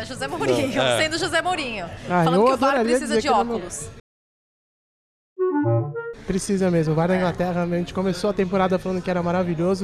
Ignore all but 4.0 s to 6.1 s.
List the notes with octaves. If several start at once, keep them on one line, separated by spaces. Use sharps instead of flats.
F#4
D4
A#2
D3
A#4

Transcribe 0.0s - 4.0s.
José Mourinho, Não, é. sendo José Mourinho. Ah, falando que o VAR precisa de ele não- óculos.